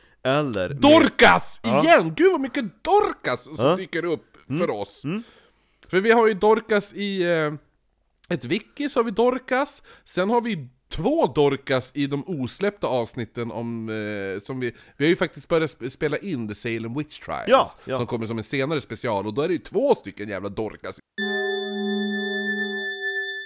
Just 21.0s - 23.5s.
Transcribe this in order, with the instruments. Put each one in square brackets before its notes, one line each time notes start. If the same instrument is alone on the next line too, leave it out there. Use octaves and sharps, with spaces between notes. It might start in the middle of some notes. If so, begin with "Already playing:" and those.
[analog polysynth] G#3 [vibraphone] G4 F#5 [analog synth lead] A6